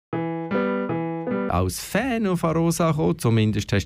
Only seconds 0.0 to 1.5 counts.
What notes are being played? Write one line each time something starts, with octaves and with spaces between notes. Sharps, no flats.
E3
G3 B3
E3
G3 B3